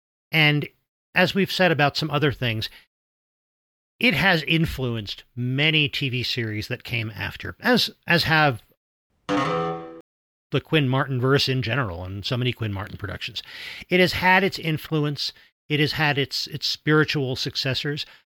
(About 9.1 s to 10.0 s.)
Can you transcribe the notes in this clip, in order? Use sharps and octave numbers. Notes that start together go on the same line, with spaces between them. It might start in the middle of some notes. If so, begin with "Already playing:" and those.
G2
C3
E2